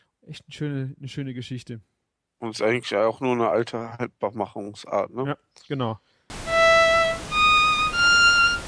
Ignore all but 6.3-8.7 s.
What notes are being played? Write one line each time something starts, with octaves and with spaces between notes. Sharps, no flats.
E5
D#6
F6